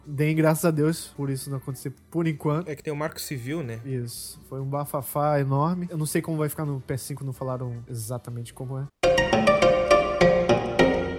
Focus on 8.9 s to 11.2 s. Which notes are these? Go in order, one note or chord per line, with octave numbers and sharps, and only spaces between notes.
F4 C5
A#5
A2
D5
F4 C5
F4 D5
F3 C5
A#2
F2 A#4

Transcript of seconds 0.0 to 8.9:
Deem graças a Deus por isso não acontecer por enquanto. É que tem o Marco Civil, né? Isso, foi um bafafá enorme. Eu não sei como vai ficar no PS5, não falaram exatamente como é.